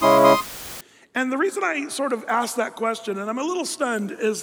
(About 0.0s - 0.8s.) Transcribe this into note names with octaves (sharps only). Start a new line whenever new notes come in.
C#3 G#3 C#4 E4 C6 D#6
C6 D#6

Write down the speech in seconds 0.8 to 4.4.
And the reason I sort of ask that question, and I'm a little stunned, is